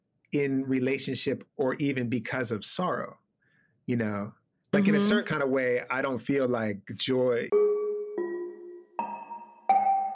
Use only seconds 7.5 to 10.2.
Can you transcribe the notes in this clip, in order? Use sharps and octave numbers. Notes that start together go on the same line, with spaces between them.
G#4
F4
A#5
G5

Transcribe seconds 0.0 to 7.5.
in relationship or even because of sorrow. You know, like mm-hmm. in a mm-hmm. certain kind of way, I don't feel like joy.